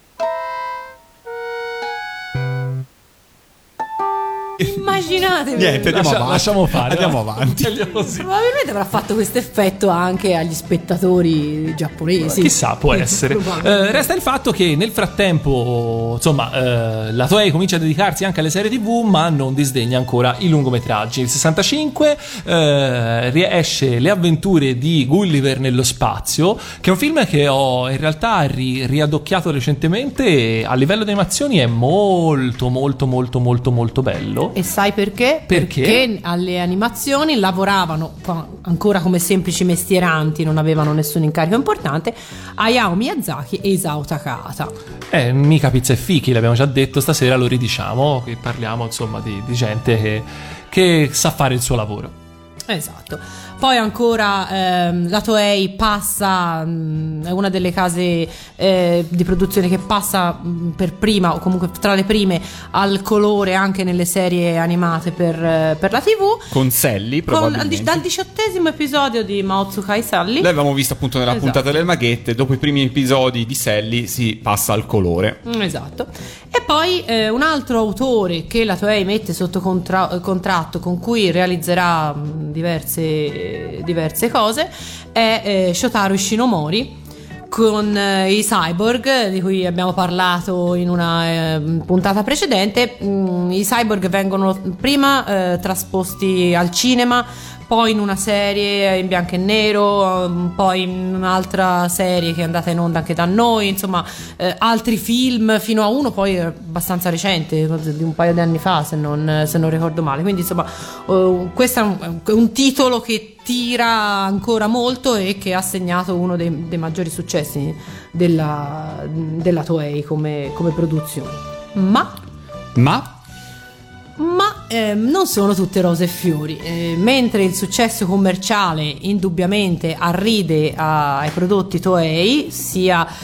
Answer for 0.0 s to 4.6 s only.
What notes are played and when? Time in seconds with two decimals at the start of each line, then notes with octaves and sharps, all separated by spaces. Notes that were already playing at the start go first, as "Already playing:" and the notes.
0.20 C5 E5 A#5 B5
1.27 A#4 F#5
1.82 G#5
2.35 C3 B4
3.80 A5
3.99 G4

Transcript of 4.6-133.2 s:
Immaginatevi. Niente, andiamo Lascia- avanti. lasciamo fare. Andiamo avanti. Andiamo. Probabilmente avrà fatto questo effetto anche agli spettatori giapponesi. Chissà, può essere. Eh, resta il fatto che nel frattempo, insomma, eh, la Toei comincia a dedicarsi anche alle serie TV, ma non disdegna ancora i lungometraggi. Nel 65 eh, riesce Le avventure di Gulliver nello spazio, che è un film film che ho in realtà ri- riadocchiato recentemente a livello di animazioni è molto molto molto molto molto bello. E sai perché? Perché? Perché alle animazioni lavoravano ancora come semplici mestieranti, non avevano nessun incarico importante, Hayao Miyazaki e Isao Takahata. Eh, mica pizza e fichi, l'abbiamo già detto, stasera lo ridiciamo, che parliamo insomma di, di gente che, che sa fare il suo lavoro. Esatto. Poi ancora ehm, la Toei passa, mh, è una delle case eh, di produzione che passa mh, per prima o comunque tra le prime al colore anche nelle serie animate per, eh, per la TV. Con Sally, Con, al probabilmente. di- dal diciottesimo episodio di Maotsukai Sally. L'avevamo visto appunto nella Esatto. puntata delle maghette. Dopo i primi episodi di Sally si passa al colore. Mm, Esatto. E poi eh, un altro autore che la Toei mette sotto contra- contratto con cui realizzerà mh, diverse, eh, diverse cose è eh, Shotaro Ishinomori con eh, i cyborg di cui abbiamo parlato in una eh, puntata precedente. Mm, I cyborg vengono prima eh, trasposti al cinema, poi in una serie in bianco e nero, um, poi in un'altra serie che è andata in onda anche da noi, insomma eh, altri film fino a uno poi eh, abbastanza recente, di un paio di anni fa se non, se non ricordo male. Quindi insomma eh, questo è un, un titolo che tira ancora molto e che ha segnato uno dei, dei maggiori successi della, della Toei come, come produzione. Ma Ma ma ehm, non sono tutte rose e fiori. Eh, mentre il successo commerciale indubbiamente arride a- ai prodotti Toei, sia